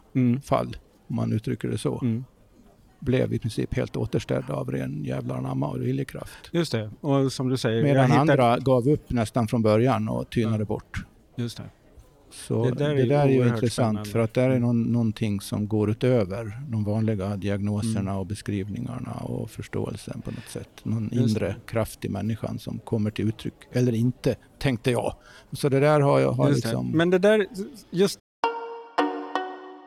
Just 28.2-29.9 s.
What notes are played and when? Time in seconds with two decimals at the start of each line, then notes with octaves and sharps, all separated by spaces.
28.44 A#4
28.98 D4 F#4 A#4
29.35 F#4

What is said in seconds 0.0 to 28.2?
Mm. fall, om man uttrycker det så, Mm. blev i princip helt återställda av ren jävlar anamma och viljekraft. Just det. Och som du säger, Medan hittar- andra gav upp nästan från början och tynade Ja. bort. Just det. Så Det det där där är är, ju intressant spännande. för att det är någon, någonting som går utöver de vanliga diagnoserna Mm. och beskrivningarna och förståelsen på något sätt. Någon Just inre kraft i människan som kommer till uttryck. Eller inte, tänkte jag. Så det där har jag har liksom... Men det där, just